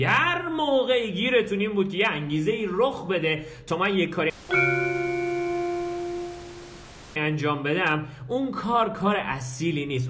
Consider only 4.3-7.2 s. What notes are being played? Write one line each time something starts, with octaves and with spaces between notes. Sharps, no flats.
C#3 F4 F#4 F#6 C#7 D7